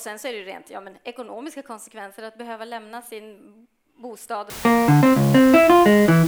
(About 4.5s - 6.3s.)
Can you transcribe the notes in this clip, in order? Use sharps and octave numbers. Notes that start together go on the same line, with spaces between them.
A#3
D3
C4
C#2
C4
E4
F4
G#3
E3